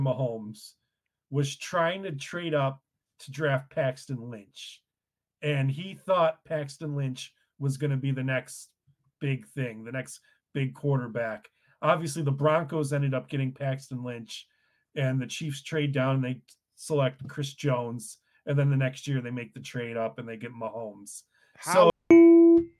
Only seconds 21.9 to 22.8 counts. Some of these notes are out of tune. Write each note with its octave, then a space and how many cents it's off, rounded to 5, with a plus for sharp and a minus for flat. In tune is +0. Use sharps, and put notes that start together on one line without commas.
E4 +30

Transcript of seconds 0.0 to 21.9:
Mahomes was trying to trade up to draft Paxton Lynch, and he thought Paxton Lynch was going to be the next big thing, the next big quarterback Obviously, the Broncos ended up getting Paxton Lynch, and the Chiefs trade down and they select Chris Jones. And then the next year they make the trade up and they get Mahomes. How so